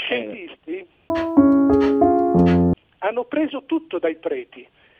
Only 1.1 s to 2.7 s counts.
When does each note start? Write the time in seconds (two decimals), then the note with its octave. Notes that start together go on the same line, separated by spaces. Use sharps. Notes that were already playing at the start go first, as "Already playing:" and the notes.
Already playing: E4
1.37 C#4
1.70 G#4
2.01 F4
2.34 F2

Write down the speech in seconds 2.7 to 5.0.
hanno preso tutto dai preti